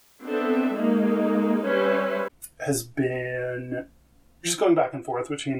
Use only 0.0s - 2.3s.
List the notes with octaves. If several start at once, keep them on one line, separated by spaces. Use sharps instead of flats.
B3 C4 D4 A4 E5
G#3 A#3 D#4
G3 C#4 B4 C5 E5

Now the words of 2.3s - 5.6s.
has been just going back and forth between